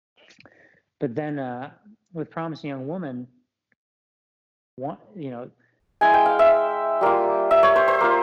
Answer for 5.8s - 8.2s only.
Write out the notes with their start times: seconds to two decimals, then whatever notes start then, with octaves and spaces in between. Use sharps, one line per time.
6.01 G#3 E4 G#5
6.14 G5
6.26 F5
6.39 E5
7.01 G3 A#3 F4
7.51 E5
7.63 C#5
7.76 C5
7.88 C5
8.01 A#3 F4